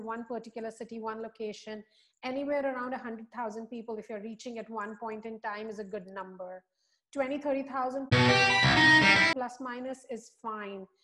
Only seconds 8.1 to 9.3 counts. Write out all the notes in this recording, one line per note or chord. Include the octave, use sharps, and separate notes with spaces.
B2
G4
B5
C2
D#4
G3
E4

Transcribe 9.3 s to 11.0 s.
plus minus is fine.